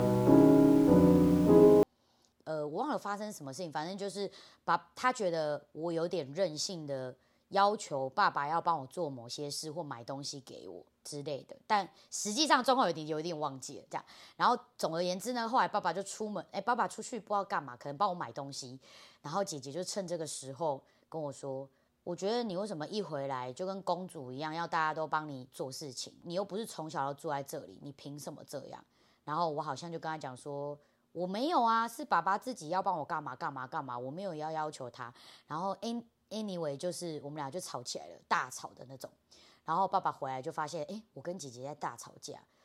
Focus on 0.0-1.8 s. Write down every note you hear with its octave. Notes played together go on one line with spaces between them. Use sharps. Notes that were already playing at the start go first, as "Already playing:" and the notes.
Already playing: B2 G3 B3 D#4 F#4
D#3 G#3 C#4 E4
F2 D3 F#3 B3 D4
D#3 G#3 C4 E4 G#4